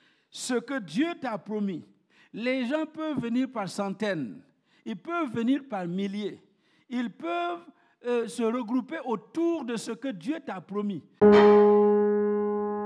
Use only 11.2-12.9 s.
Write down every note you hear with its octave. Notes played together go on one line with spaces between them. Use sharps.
G#3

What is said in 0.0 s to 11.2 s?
Ce que Dieu t'a promis, les gens peuvent venir par centaines, ils peuvent venir par milliers, ils peuvent euh, se regrouper autour de ce que Dieu t'a promis.